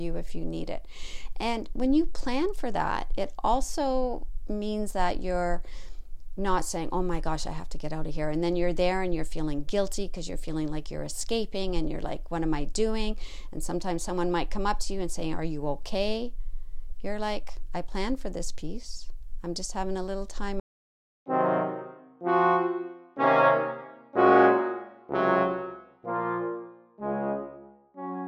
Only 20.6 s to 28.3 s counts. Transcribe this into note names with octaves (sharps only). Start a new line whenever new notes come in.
C3 D#3 F#3 C4
F3 C4 F#4
C3 D#3 A#3 C#4
A#2 G#3 C#4 F#4
C#2 C3 F#3
A#2 F3 A#3 F4
C#2 C#3 G#3
F#3 C#4